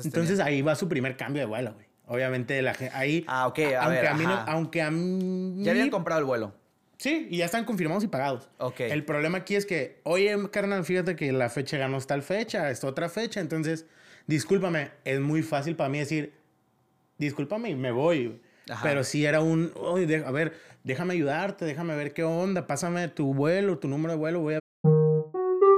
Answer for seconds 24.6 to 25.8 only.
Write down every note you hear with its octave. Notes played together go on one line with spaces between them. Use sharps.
D#3
F#4
G4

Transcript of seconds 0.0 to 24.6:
Entonces tenía- ahí va su primer cambio de vuelo, güey. Obviamente la gente ahí Ah, ok, a aunque ver, a mí no- ajá. aunque a mí ya habían comprado el vuelo. Sí, y ya están confirmados y pagados. Ok. El problema aquí es que, oye, carnal, fíjate que la fecha ya no tal fecha, es otra fecha. Entonces, discúlpame, es muy fácil para mí decir, discúlpame y me voy. Ajá. Pero sí era un, oye, de- a ver, déjame ayudarte, déjame ver qué onda, pásame tu vuelo, tu número de vuelo, voy a